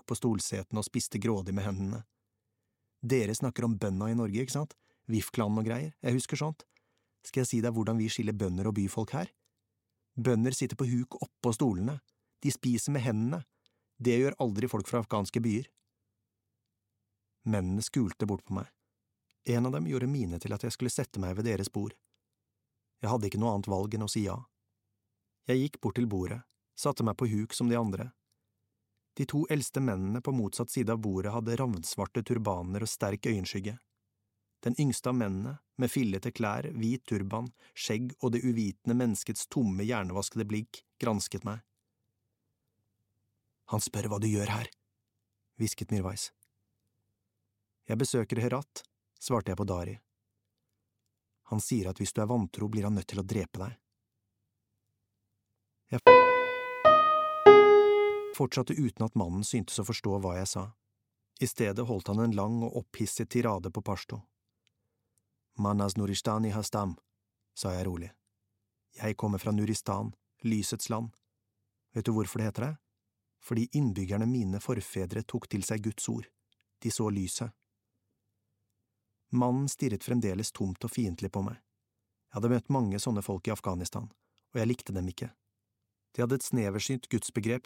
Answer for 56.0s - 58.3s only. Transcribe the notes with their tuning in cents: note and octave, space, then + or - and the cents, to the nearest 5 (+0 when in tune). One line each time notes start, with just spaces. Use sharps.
B4 +20
D#5 -5
G#4 -10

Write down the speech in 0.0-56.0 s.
på stolsetene og spiste grådig med hendene. Dere snakker om bønda i Norge, ikke sant? VIF-klanen og greier, jeg husker sånt. Skal jeg si deg hvordan vi skiller bønder og byfolk her? Bønder sitter på huk oppå stolene, de spiser med hendene, det gjør aldri folk fra afghanske byer. Mennene skulte bort på meg. En av dem gjorde mine til at jeg skulle sette meg ved deres bord. Jeg hadde ikke noe annet valg enn å si ja. Jeg gikk bort til bordet, satte meg på huk som de andre. De to eldste mennene på motsatt side av bordet hadde ravnsvarte turbaner og sterk øyenskygge. Den yngste av mennene, med fillete klær, hvit turban, skjegg og det uvitende menneskets tomme, hjernevaskede blikk, gransket meg. Han spør hva du gjør her, hvisket Mirwais. Jeg besøker Herat, svarte jeg på Dari. Han sier at hvis du er vantro, blir han nødt til å drepe deg. Jeg